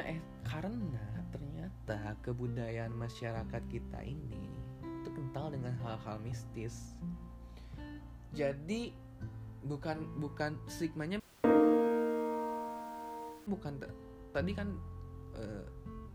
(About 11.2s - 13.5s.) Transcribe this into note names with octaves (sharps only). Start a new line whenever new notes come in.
A#3 D#4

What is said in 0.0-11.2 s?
eh karena ternyata kebudayaan masyarakat kita ini itu kental dengan hal-hal mistis. Jadi bukan bukan stigmanya